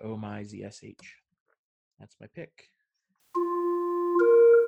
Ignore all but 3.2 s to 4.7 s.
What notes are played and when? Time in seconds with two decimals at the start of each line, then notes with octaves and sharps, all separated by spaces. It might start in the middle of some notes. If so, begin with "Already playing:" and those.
3.36 F4
4.20 A#4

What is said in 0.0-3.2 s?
Oh My ZSH. That's my pick.